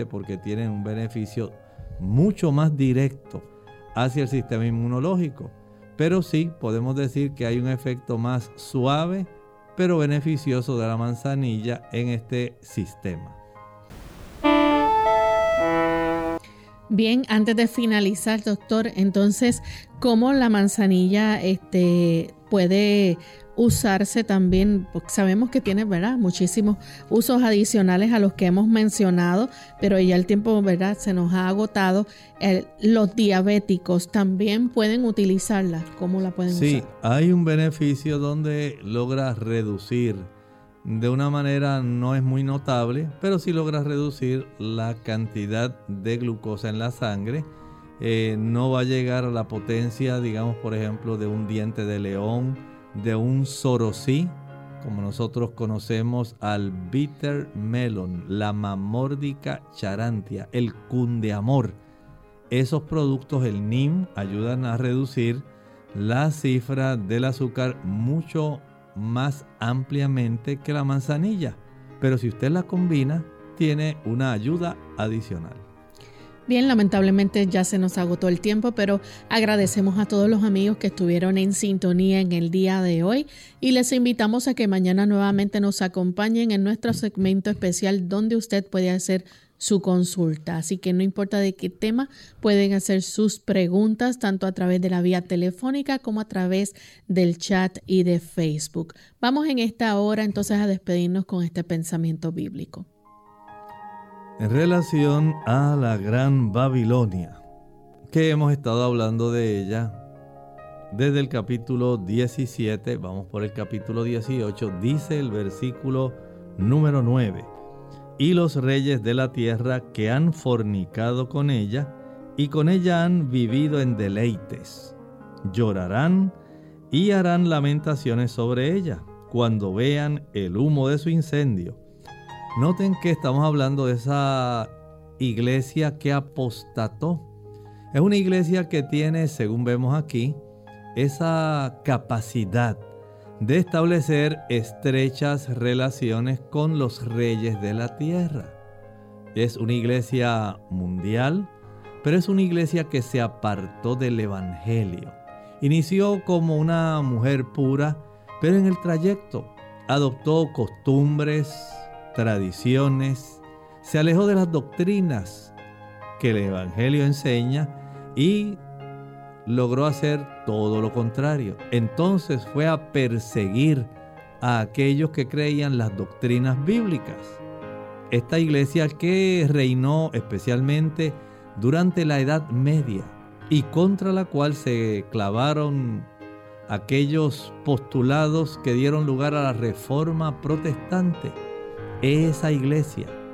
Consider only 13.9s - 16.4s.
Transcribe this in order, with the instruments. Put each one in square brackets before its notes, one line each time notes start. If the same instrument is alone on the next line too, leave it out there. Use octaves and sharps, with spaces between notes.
[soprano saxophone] D4 [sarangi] E4
[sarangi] A4
[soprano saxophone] E5
[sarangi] E3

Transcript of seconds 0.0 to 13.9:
porque tienen un beneficio mucho más directo hacia el sistema inmunológico. Pero sí podemos decir que hay un efecto más suave pero beneficioso de la manzanilla en este sistema.